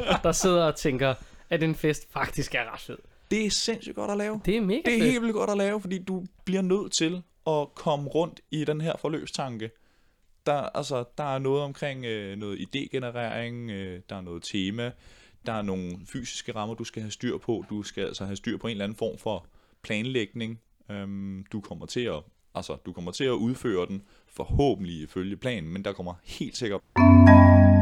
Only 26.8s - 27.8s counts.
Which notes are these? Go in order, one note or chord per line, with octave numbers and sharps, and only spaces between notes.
F#2 B3 C#4 E5
G3 D#5 G5 A5 B5 G#6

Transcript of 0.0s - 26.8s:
der sidder og tænker, at en fest faktisk er ret fed. Det er sindssygt godt at lave. Det er mega Det er fedt. helt vildt godt at lave, fordi du bliver nødt til at komme rundt i den her forløbstanke. Der, altså, der er noget omkring øh, noget idégenerering, øh, der er noget tema, der er nogle fysiske rammer, du skal have styr på. Du skal altså have styr på en eller anden form for planlægning. Øhm, du kommer til at altså, du kommer til at udføre den forhåbentlig ifølge planen, men der kommer helt sikkert